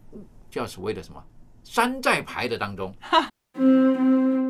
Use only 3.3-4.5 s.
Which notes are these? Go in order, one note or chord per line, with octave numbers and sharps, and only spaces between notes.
C4
C4